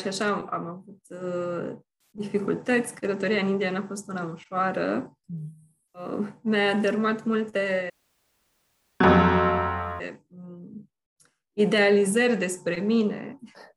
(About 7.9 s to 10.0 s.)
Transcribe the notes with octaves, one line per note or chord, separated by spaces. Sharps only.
F2 F#3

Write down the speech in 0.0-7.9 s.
și așa am, am avut uh, dificultăți. Călătoria în India n-a fost una ușoară. Mm. Uh, mi-a dermat multe